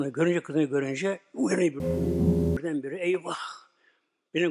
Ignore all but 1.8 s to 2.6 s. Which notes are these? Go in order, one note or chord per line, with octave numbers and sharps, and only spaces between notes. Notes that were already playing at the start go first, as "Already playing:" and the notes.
Already playing: E2 C5
C3 F3
E2